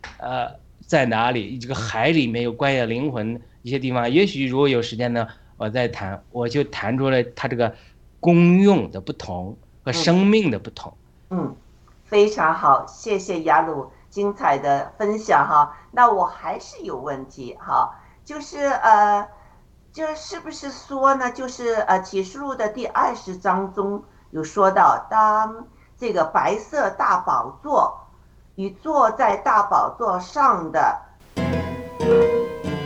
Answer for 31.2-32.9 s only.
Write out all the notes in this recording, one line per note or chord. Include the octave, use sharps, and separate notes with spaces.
F2 C3 E3 G#3 B3 C5
B4
D#2 D#3 F#3 B3 A#4
B4
C5
D3 F3 A3 D4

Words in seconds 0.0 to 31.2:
呃，在哪里？这个海里面有关于灵魂一些地方，也许如果有时间呢，我再谈，我就谈出来它这个功用的不同和生命的不同。嗯，非常好，谢谢雅鲁精彩的分享哈。那我还是有问题哈，就是呃，就是不是说呢？就是呃，启示录的第二十章中有说到，当这个白色大宝座与坐在大宝座上的